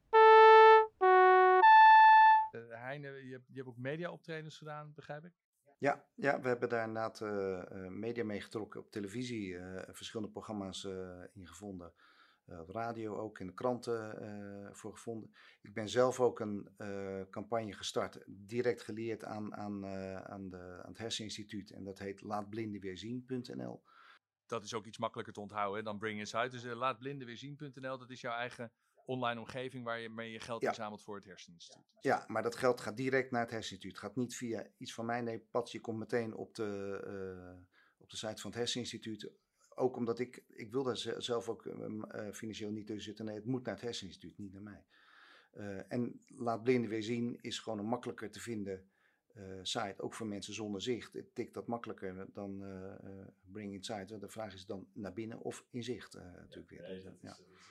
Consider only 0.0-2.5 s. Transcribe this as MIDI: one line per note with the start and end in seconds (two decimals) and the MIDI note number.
0.14 0.81 69
1.02 1.60 66
1.62 2.45 81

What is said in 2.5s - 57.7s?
Heine, je hebt, je hebt ook media-optredens gedaan, begrijp ik? Ja, ja, we hebben daar inderdaad media mee getrokken. Op televisie verschillende programma's ingevonden. op radio ook, in de kranten voor gevonden. Ik ben zelf ook een campagne gestart, direct geleerd aan, aan, aan, de, aan het Herseninstituut. En dat heet laatblindenweerzien.nl dat is ook iets makkelijker te onthouden dan Bring Insight. Dus uh, laat blinden weer zien.nl, dat is jouw eigen online omgeving waar je mee je geld inzamelt voor het herseninstituut. Ja, maar dat geld gaat direct naar het herseninstituut. Het gaat niet via iets van mij. Nee, Patsy komt meteen op de, uh, op de site van het herseninstituut. Ook omdat ik, ik wil daar zelf ook uh, financieel niet tussen zitten. Nee, het moet naar het herseninstituut, niet naar mij. en laat blinden weer zien is gewoon een makkelijker te vinden uh, site, ook voor mensen zonder zicht, tikt dat makkelijker dan uh, Bring Insight. De vraag is dan naar binnen of in zicht natuurlijk weer. Nee, dat ja. Is,